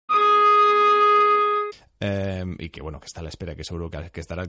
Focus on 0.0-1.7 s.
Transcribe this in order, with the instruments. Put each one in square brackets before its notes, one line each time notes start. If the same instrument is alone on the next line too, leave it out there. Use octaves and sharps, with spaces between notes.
[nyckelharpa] G#4 D#6